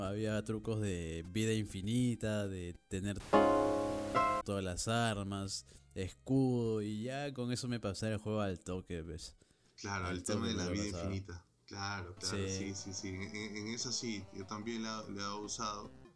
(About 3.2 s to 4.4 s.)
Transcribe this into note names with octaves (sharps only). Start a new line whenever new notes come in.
G#2 C#4 F4 F#5
C5 E5 F5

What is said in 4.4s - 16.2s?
todas las armas, escudo, y ya con eso me pasaba el juego al toque, ¿ves? Claro, el tema de la vida infinita. Claro, claro, sí, sí, sí. En, eso sí, yo también la, la he usado